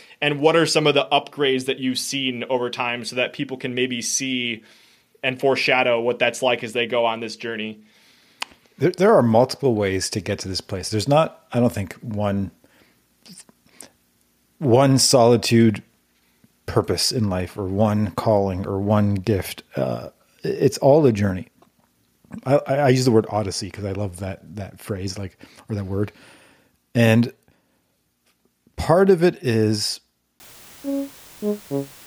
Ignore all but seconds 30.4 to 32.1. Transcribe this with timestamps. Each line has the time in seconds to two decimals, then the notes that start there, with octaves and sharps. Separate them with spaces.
30.84 C#4
31.42 G#3
31.70 C#3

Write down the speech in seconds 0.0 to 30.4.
and what are some of the upgrades that you've seen over time so that people can maybe see and foreshadow what that's like as they go on this journey? There, there are multiple ways to get to this place. There's not, I don't think, one one solitude purpose in life or one calling or one gift. Uh, it's all a journey. I, I, use the word odyssey because I love that that phrase, like or that word. And part of it is